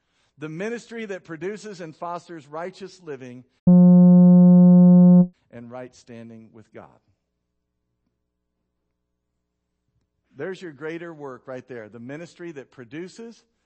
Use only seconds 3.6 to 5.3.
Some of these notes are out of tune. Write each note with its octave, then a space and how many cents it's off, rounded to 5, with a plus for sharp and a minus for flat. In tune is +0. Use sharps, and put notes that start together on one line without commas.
F3 +40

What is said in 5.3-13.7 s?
and right standing with God. There's your greater work right there. The ministry that produces